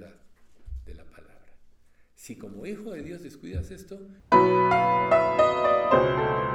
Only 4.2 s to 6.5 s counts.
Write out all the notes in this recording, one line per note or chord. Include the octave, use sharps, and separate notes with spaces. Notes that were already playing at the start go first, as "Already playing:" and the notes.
B2 F#3 B3 E4 B4
F5
E5
D#5
D5
C#2 B2 G#3 C#4 C5
A4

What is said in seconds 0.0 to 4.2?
la, de la palabra. Si como hijo de Dios descuidas esto,